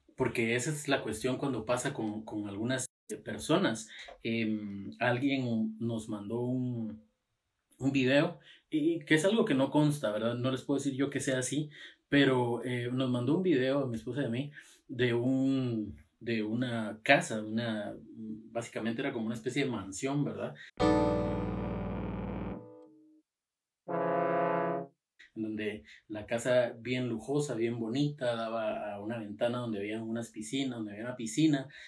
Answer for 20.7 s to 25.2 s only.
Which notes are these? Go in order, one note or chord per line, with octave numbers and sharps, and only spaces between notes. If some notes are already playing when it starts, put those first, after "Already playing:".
A#1 G2 B3 D4 D#4 A4 D5
C#3 E3 F3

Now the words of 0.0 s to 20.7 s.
Porque esa es la cuestión cuando pasa con, con algunas personas. Em, alguien nos mandó un, un video y que es algo que no consta, ¿verdad? No les puedo decir yo que sea así, pero eh, nos mandó un video mi esposa y a mí de un de una casa, una básicamente era como una especie de mansión, ¿verdad?